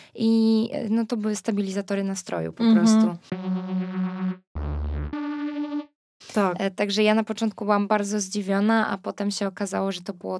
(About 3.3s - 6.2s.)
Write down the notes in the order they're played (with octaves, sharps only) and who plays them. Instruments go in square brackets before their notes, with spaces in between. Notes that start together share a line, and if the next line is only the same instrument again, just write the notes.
[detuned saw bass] F#3
D2
D4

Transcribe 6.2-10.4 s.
Tak. E, także ja na początku byłam bardzo zdziwiona, a potem się okazało, że to było